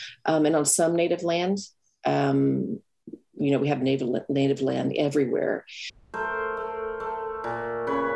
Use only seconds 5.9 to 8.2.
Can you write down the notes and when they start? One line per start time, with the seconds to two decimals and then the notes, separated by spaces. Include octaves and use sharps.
6.14 A3 A#4 C5
6.57 A3
7.00 A3
7.44 A#2
7.87 C#3 B4 C#5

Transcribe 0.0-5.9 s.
Um, and on some Native land, um, you know, we have native native land everywhere,